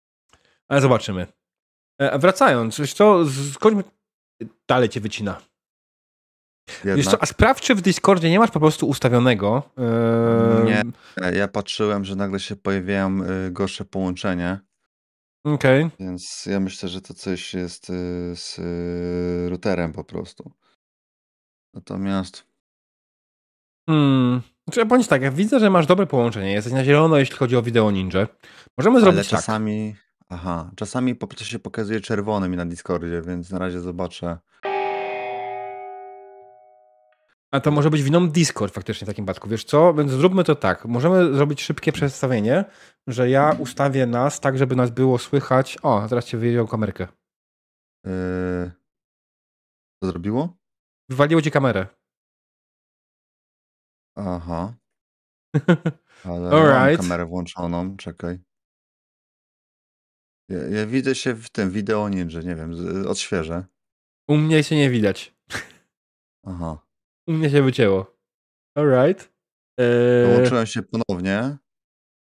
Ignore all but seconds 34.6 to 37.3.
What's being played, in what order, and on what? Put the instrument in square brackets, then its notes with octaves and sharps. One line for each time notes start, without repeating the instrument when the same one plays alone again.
[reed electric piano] G4 [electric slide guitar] D#5 F#5 G#5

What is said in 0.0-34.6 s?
Ale zobaczymy. E, Wracając, wiesz co, skończmy. Dalej cię wycina. Wiesz Jednak, co, a sprawdź, czy w Discordzie nie masz po prostu ustawionego. e, Nie. e, ja patrzyłem, że nagle się pojawiają y, gorsze połączenie, Okej. więc ja myślę, że to coś jest y, z y, routerem po prostu. Natomiast Hmm. Znaczy, bądź tak, ja widzę, że masz dobre połączenie. Jesteś na zielono, jeśli chodzi o wideo ninja. Możemy Ale zrobić tak. Aha, czasami po prostu się pokazuje czerwony mi na Discordzie, więc na razie zobaczę.